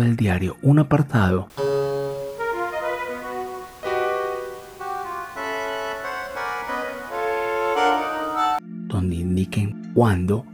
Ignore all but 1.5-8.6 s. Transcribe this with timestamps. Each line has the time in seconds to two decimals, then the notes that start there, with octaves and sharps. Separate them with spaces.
1.58 C#3
2.39 A#4
2.52 F4
2.71 D#5
2.82 B4
3.09 B3
3.22 F#4
3.83 F#4 G4 B4 D#5
4.80 F#4 G4
5.04 F4
5.36 C#4 A4 E5 B5 F#6
6.04 C5 C#5 F#5
6.36 A#4 D5 F#5 G#5 B5
6.68 B3 C#4 B4 D#5 B5
7.10 F4 A4 C#5
7.76 D4 A#4 F#5
7.96 D#4
8.35 F#5 A5 E6